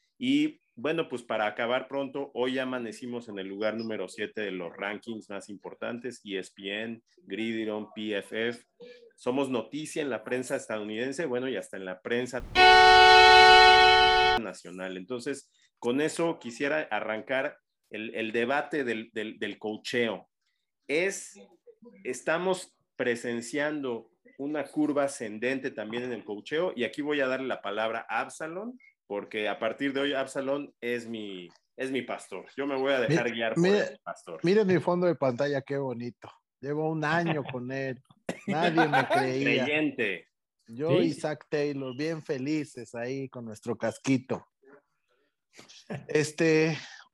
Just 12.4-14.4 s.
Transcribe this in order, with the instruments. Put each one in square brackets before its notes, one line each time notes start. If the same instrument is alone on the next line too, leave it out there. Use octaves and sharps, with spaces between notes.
[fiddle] F#4 A4